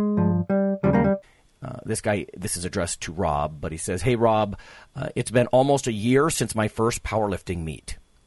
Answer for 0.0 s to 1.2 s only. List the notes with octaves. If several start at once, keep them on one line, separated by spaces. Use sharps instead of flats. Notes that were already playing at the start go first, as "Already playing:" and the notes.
Already playing: G#3
G2 F3
G3
D#2 C#3 F3 G3
G3 A#3
G3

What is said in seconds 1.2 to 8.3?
uh, this guy, this is addressed to Rob, but he says, "Hey Rob, uh, it's been almost a year since my first powerlifting meet.